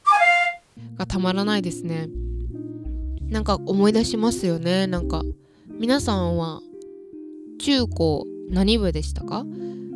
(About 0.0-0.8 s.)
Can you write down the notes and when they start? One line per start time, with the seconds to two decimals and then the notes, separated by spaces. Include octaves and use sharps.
0.05 D6
0.11 G#5
0.17 F5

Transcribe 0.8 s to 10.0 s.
がたまらないですね。なんか思い出しますよね。なんか皆さんは中高何部でしたか？